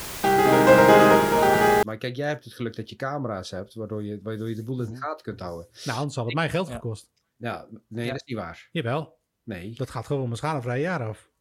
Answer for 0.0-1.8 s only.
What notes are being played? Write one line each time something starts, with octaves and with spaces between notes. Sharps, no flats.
C2 G4
G#4
C3 D#3 G#3
A#4
C2 C5
A#4
C3 D#3 G#3 G#4
G#4
A#1 A#4
A#2 G#3 A#4
G4
A#1 G4
G#4